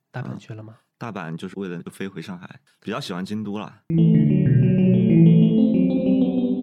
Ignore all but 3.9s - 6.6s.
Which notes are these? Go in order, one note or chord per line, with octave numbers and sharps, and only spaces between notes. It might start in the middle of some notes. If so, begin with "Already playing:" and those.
Already playing: E3
A3
D3
F#3
B2
F#3
F#3
A3
E3
A3
A3
C4
F#3
C4
G3
B3
B3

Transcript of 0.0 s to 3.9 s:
大阪去了吗？大阪就是为了飞回上海，比较喜欢京都啦。